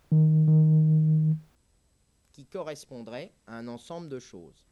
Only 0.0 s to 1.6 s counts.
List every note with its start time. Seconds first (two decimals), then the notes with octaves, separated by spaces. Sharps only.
0.12 D#3
0.48 D#3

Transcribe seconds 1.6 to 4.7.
correspondrait à un ensemble de choses.